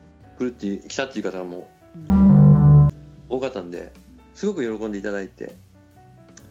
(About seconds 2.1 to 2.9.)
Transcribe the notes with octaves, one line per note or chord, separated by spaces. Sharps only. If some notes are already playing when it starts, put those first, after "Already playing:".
Already playing: D2 G3
D3
D3